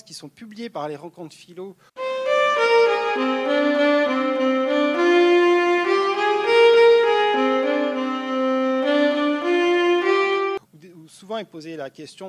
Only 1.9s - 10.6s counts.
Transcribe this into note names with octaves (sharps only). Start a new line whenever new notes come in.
C5
D5
A#4
G#4
C4
D4
D4
C4
C4
D4
F4
G4
G#4
A#4
A#4
G#4
C4
D4
C4
D4
D4
F4
G4